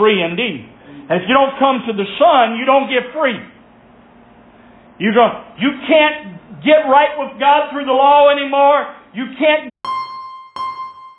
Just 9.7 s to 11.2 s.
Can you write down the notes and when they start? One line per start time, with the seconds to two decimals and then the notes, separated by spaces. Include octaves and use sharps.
9.85 C6
10.56 C6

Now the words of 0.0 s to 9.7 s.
free indeed. And if you don't come to the Son, you don't get free. You don't, you can't get right with God through the law anymore. You can't